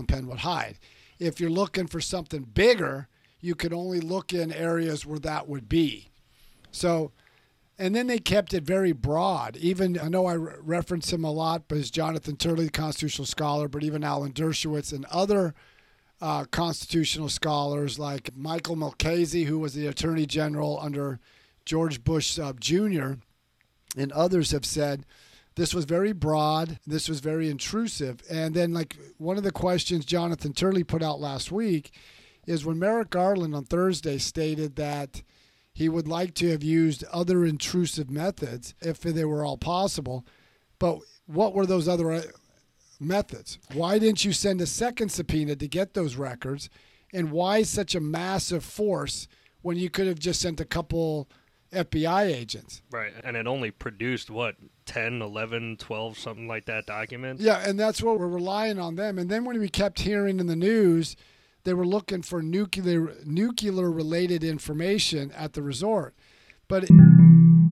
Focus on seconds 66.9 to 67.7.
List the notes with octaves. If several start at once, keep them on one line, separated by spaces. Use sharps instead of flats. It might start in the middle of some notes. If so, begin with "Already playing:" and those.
Already playing: E3 G3
C3
E3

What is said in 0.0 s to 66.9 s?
and pen would hide. If you're looking for something bigger, you can only look in areas where that would be. So and then they kept it very broad. Even I know I re- reference him a lot, but it's Jonathan Turley, the constitutional scholar, but even Alan Dershowitz and other uh, constitutional scholars like Michael Mukasey, who was the Attorney General under George Bush uh, Jr., and others have said this was very broad, this was very intrusive. And then, like one of the questions Jonathan Turley put out last week is when Merrick Garland on Thursday stated that he would like to have used other intrusive methods if they were all possible. But what were those other methods? Why didn't you send a second subpoena to get those records? And why such a massive force when you could have just sent a couple FBI agents? Right. And it only produced, what, 10, 11, 12, something like that documents? Yeah, and that's what we're relying on them. And then when we kept hearing in the news, they were looking for nuclear nuclear related information at the resort. But